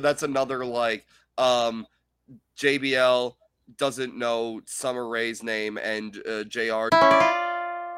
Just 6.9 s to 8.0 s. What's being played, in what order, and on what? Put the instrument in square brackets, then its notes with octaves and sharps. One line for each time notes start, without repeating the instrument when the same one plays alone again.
[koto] E4
C#4
D5
F4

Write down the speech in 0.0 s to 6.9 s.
That's another like um, JBL doesn't know Summer Rae's name, and uh, Jr.